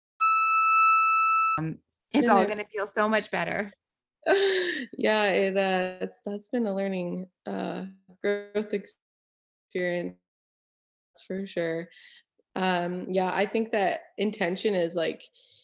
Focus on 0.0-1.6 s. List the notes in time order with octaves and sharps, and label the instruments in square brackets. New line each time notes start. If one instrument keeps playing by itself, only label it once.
[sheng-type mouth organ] E6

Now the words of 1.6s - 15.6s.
Um, it's all going to feel so much better. Yeah, it uh, it's that's been a learning uh, growth experience for sure. Um, yeah, I think that intention is like